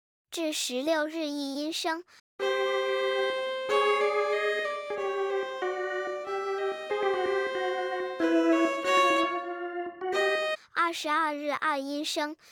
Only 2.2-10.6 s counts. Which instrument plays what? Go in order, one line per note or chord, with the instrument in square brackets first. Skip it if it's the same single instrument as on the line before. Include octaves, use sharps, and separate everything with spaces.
[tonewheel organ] G4 [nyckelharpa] C5
[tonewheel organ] G#4 [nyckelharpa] C#5
[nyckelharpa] D5
D#5
D5
[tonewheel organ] G#4
[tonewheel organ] G4 [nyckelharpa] C#5
[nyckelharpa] C5
[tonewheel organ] F#4 [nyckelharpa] D5
[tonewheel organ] G4 [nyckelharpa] E5
[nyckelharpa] D#5
[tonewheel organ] G#4 [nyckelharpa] C5
[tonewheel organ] G4
F#4
G4
F#4
[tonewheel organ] E4 [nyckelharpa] B4
[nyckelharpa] C#5
[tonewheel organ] F#4 [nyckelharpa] C#5
[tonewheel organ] F4
E4
F4
F#4
[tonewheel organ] G4 [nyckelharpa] D#5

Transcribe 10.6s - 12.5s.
二十二日二阴生。